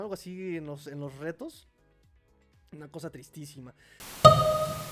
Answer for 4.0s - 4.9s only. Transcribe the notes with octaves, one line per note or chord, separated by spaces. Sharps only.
D#5